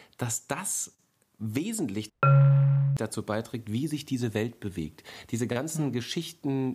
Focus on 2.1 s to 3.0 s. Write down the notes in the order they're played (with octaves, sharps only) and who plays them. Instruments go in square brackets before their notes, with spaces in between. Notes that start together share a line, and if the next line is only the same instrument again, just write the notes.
[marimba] C#3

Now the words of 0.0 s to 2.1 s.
dass das wesentlich